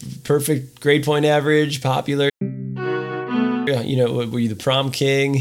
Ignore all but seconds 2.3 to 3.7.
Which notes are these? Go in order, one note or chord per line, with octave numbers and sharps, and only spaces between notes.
C3 G3
D#3 F#4
A3 B3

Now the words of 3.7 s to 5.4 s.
You know, were you the prom king?